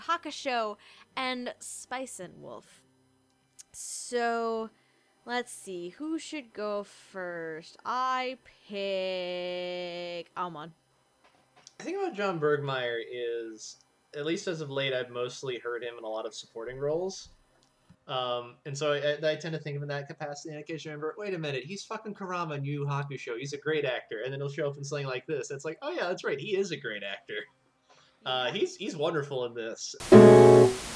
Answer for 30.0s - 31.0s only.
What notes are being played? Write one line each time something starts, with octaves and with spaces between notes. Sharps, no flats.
B2 G#3 A3 C#4 F#4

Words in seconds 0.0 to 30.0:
Hakusho, and Spice and Wolf. So, let's see who should go first. I pick Amon. The thing about John Burgmeier is, at least as of late, I've mostly heard him in a lot of supporting roles. Um, and so I, I tend to think of him in that capacity. And I occasionally remember, wait a minute, he's fucking Kurama in Yu Hakusho. He's a great actor. And then he'll show up in something like this. It's like, oh yeah, that's right, he is a great actor. Uh, he's he's wonderful in this.